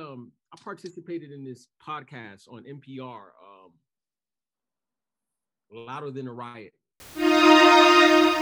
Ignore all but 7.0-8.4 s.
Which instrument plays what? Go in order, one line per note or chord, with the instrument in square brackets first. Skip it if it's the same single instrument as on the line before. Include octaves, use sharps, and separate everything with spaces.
[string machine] D#4 F4 A#5 D#6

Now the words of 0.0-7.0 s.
um I participated in this podcast on NPR, um, louder than a riot.